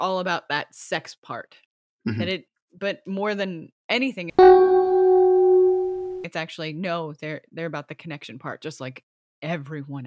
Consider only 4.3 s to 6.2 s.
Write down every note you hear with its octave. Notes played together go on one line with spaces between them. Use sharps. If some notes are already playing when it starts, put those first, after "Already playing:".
F#4 G5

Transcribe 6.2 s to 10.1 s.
it's actually no, they're they're about the connection part just like everyone